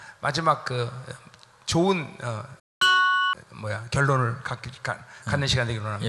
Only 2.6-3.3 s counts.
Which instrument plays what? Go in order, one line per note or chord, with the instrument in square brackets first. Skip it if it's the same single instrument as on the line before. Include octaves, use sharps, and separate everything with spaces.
[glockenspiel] C#6 F#6 F#7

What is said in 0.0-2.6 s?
마지막 그 어, 좋은 어,